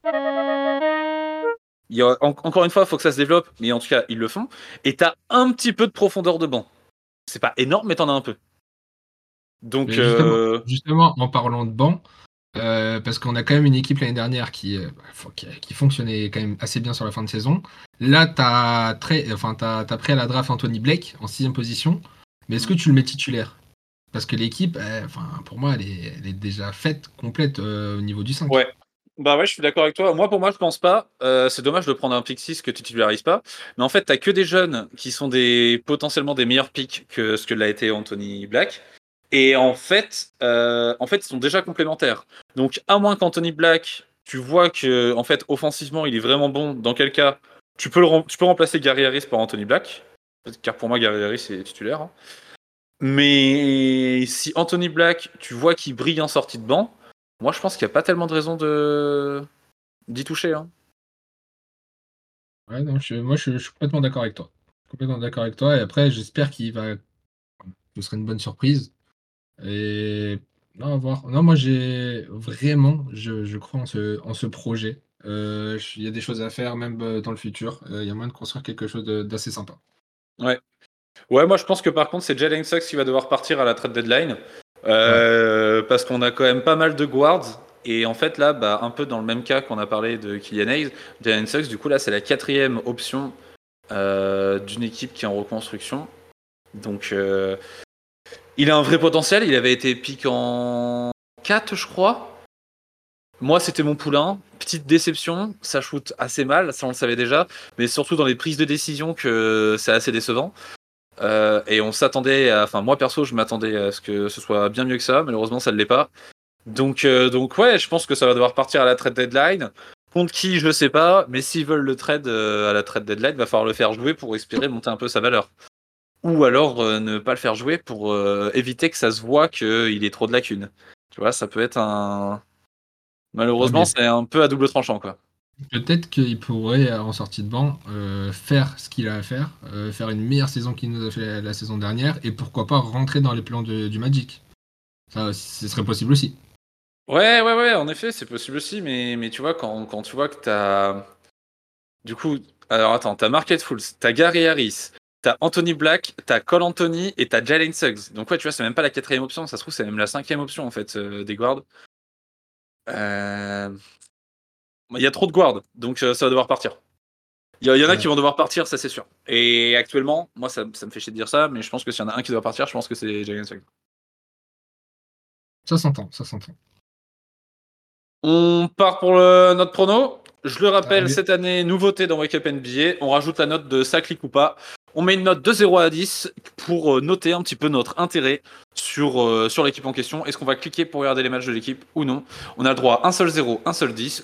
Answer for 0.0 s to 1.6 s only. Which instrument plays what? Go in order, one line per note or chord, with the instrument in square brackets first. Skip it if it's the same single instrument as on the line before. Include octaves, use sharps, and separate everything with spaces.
[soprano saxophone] D#4 [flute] E5
[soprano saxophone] C#4 [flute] D#5
[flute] D#5
E5
D#5
D#5
[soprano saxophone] D#4 [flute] D#5
[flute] A#4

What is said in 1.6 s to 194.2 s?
Il y a, encore une fois, il faut que ça se développe, mais en tout cas, ils le font. Et t'as un petit peu de profondeur de banc. C'est pas énorme, mais t'en as un peu. Donc, euh, justement, en parlant de banc, euh, parce qu'on a quand même une équipe l'année dernière qui, euh, qui, fonctionnait quand même assez bien sur la fin de saison. Là, tu as, enfin, as, pris à la draft Anthony Blake en sixième position, mais est-ce que tu le mets titulaire? Parce que l'équipe, enfin, pour moi, elle est, déjà faite, complète au niveau du 5. Ouais. Bah ouais, je suis d'accord avec toi. Moi, pour moi, je pense pas. c'est dommage de prendre un pick 6 que tu titularises pas. Mais en fait, t'as que des jeunes qui sont des potentiellement des meilleurs picks que ce que l'a été Anthony Black. Et en fait, euh, en fait, ils sont déjà complémentaires. Donc, à moins qu'Anthony Black, tu vois que, en fait, offensivement, il est vraiment bon. Dans quel cas, tu peux, le, tu peux remplacer Gary Harris par Anthony Black. Car pour moi, Gary Harris est titulaire. Hein. Mais si Anthony Black, tu vois qu'il brille en sortie de banc, moi, je pense qu'il n'y a pas tellement de raison de d'y toucher. Hein. Ouais, non, moi, je, je, suis complètement d'accord avec toi. Complètement d'accord avec toi. Et après, j'espère qu'il va. Ce serait une bonne surprise. Et non, voir. Non, moi j'ai vraiment, je, crois en ce, en ce projet. Euh, il y a des choses à faire même euh, dans le futur. Euh, il y a moyen de construire quelque chose d'assez sympa. Ouais. Ouais, moi je pense que par contre c'est Jalen Sachs qui va devoir partir à la trade deadline. Parce qu'on a quand même pas mal de guards. Et en fait là, bah, un peu dans le même cas qu'on a parlé de Kylian Hayes, Jalen Sachs, du coup là c'est la quatrième option d'une équipe qui est en reconstruction. Donc il a un vrai potentiel. Il avait été pick en 4, je crois. Moi, c'était mon poulain. Petite déception. Ça shoot assez mal, ça on le savait déjà. Mais surtout dans les prises de décision que c'est assez décevant. Euh, et on s'attendait à. Enfin, moi perso, je m'attendais à ce que ce soit bien mieux que ça. Malheureusement, ça ne l'est pas. Donc, euh, donc, ouais, je pense que ça va devoir partir à la trade deadline. Contre qui, je ne sais pas. Mais s'ils veulent le trade euh, à la trade deadline, il va falloir le faire jouer pour espérer monter un peu sa valeur ou alors ne pas le faire jouer pour éviter que ça se voit qu'il est trop de lacunes. Tu vois, ça peut être un. Malheureusement, c'est un peu à double tranchant, quoi. Peut-être qu'il pourrait, en sortie de banc, euh, faire ce qu'il a à faire, faire une meilleure saison qu'il nous a fait la, saison dernière, et pourquoi pas rentrer dans les plans du Magic. Ça, ce serait possible aussi. Ouais, ouais, ouais, en effet, c'est possible aussi, mais, mais tu vois, quand, quand tu vois que t'as. Du coup, alors attends, t'as Market Fools, t'as Gary Harris, t'as Anthony Black, t'as Cole Anthony et t'as Jalen Suggs. Donc ouais, tu vois, c'est même pas la quatrième option, ça se trouve, c'est même la cinquième option en fait euh, des guards. Euh, il y a trop de guards, donc euh, ça va devoir partir. Il y, en a qui vont devoir partir, ça c'est sûr. Et actuellement, moi ça, ça, me fait chier de dire ça, mais je pense que s'il y en a un qui doit partir, je pense que c'est Jalen. Ça s'entend, ça s'entend. On part pour le, notre prono. Je le rappelle, cette année, nouveauté dans Wake Up NBA, on rajoute la note de ça clique ou pas. On met une note de 0 à 10 pour euh, noter un petit peu notre intérêt sur, euh, sur l'équipe en question. Est-ce qu'on va cliquer pour regarder les matchs de l'équipe ou non? On a le droit à un seul 0, un seul 10.